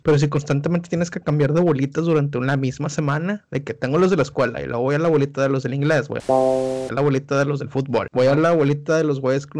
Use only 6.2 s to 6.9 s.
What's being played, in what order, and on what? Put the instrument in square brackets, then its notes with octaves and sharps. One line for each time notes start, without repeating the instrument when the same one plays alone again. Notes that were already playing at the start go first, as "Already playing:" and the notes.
[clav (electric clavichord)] C3